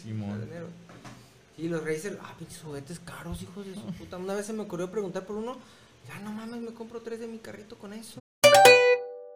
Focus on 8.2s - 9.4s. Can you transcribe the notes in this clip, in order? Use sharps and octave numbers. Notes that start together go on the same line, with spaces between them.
D5
G5
B4